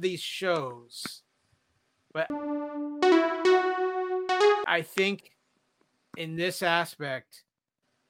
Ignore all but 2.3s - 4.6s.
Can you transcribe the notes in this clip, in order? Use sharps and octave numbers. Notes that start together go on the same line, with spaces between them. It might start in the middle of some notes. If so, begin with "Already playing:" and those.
Already playing: D4
F#4
E4
F#4
F#4
G#4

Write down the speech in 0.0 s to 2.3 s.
these shows, but